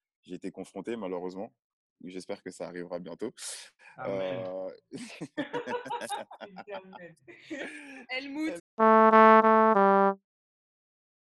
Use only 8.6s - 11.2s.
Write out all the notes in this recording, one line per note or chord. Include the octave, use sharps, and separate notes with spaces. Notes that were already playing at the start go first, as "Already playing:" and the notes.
A3
A3
A3
G3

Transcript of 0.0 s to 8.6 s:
j'ai été confronté, malheureusement. J'espère que ça arrivera bientôt. Amen. Euh, Helmut, Helmut.